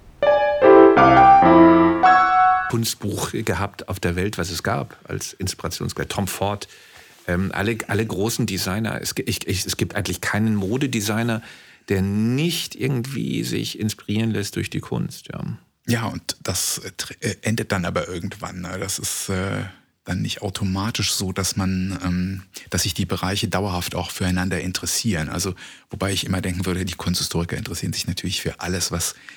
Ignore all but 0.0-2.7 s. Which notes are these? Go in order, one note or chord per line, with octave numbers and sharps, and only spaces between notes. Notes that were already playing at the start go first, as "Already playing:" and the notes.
D5 G#5
E4 G4 A4 C5
C2 F5 D6
G5
F2 E4
F#5 C#6 E6 G#6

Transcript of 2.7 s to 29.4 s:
Kunstbuch gehabt auf der Welt, was es gab, als Inspirationsquelle. Tom Ford, ähm, alle, alle großen Designer. Es, ich, ich, es gibt eigentlich keinen Modedesigner, der nicht irgendwie sich inspirieren lässt durch die Kunst. Ja, ja und das äh, endet dann aber irgendwann. Ne? Das ist... Äh dann nicht automatisch so, dass man, ähm, dass sich die Bereiche dauerhaft auch füreinander interessieren. Also, wobei ich immer denken würde, die Kunsthistoriker interessieren sich natürlich für alles, was